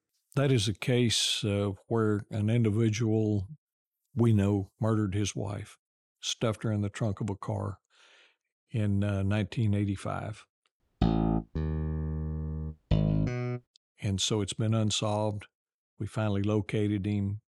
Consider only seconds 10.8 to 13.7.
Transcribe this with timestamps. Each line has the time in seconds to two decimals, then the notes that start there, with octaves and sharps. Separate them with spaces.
11.01 A1
11.55 D#2
12.91 G#1
13.26 B2